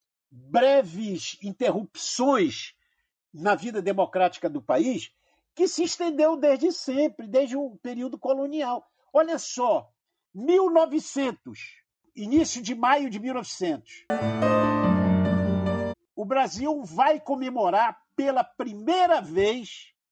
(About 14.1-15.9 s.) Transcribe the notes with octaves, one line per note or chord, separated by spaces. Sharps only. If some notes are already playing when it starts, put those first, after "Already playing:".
Already playing: A3 D5 F#5
A2
D4 C5 D#5
D4
F#2 D5
F#2
F#2 D5
G3
A#3 D5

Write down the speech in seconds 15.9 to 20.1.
o Brasil vai comemorar pela primeira vez